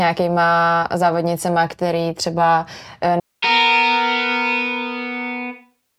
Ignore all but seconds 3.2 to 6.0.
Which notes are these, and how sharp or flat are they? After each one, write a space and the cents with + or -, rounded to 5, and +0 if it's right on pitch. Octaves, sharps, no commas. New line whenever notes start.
B3 +0 A#4 -10